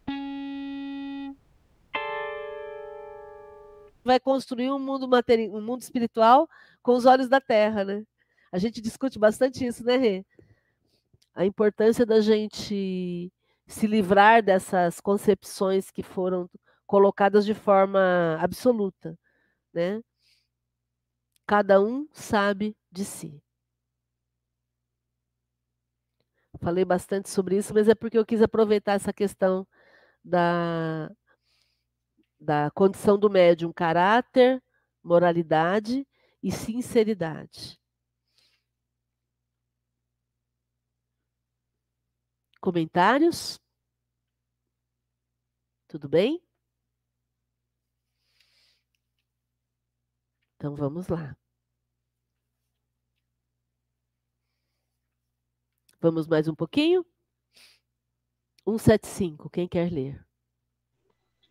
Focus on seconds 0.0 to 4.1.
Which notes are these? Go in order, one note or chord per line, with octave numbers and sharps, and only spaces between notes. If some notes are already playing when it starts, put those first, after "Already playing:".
C#4
G#4 A4 D5 A5 C6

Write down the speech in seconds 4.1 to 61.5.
vai construir um mundo, materi um mundo espiritual com os olhos da terra, né? A gente discute bastante isso, né, Rê? A importância da gente se livrar dessas concepções que foram colocadas de forma absoluta, né? Cada um sabe de si. Falei bastante sobre isso, mas é porque eu quis aproveitar essa questão da, da condição do médium, caráter, moralidade e sinceridade. Comentários? Tudo bem? Então vamos lá. Vamos mais um pouquinho? 175, quem quer ler?